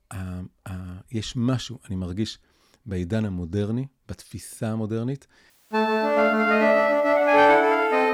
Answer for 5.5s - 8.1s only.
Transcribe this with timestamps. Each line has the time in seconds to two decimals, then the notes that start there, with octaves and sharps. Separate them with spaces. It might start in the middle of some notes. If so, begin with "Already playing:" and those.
5.73 A3 A5
5.87 A3
6.03 D4
6.16 A3 F5
6.32 A3
6.39 F5
6.46 A3 D#5
6.60 D4 E5
6.75 D4
6.91 D4
7.04 D4 E5
7.15 F#5
7.20 D4
7.27 G#5
7.34 A4 G5
7.49 E4 F#5
7.63 A4
7.70 F5
7.78 A4
7.92 C4 D#5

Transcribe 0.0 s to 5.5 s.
יש משהו, אני מרגיש, בעידן המודרני, בתפיסה המודרנית,